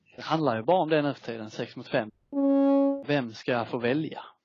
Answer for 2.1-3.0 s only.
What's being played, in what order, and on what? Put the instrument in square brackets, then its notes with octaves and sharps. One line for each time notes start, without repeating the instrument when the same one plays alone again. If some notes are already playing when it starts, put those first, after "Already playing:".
[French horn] C#4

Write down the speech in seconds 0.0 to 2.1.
Det handlar ju bara om det nu för tiden, sex mot fem.